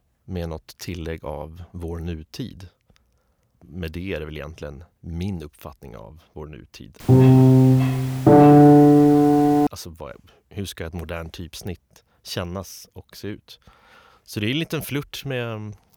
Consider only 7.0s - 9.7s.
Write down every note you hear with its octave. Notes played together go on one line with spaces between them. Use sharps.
C3
D3